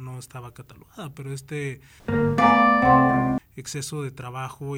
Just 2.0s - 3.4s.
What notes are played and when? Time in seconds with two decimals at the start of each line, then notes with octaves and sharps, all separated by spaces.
2.08 G1 G#2 A#3
2.38 A3 B3 D5 F5 G#5 A#5
2.82 C2 A3 C4 F#5 C6
3.09 C#2 C3